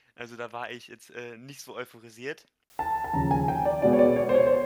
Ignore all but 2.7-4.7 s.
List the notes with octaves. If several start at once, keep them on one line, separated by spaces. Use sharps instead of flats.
A5
A5
D#2 C#3 F3 A#5
G#5
G5
D5
B2 G#3 B3 D5
C#5
D5
C#5
C5
C#5
C5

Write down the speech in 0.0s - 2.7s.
Also da war ich jetzt äh, nicht so euphorisiert.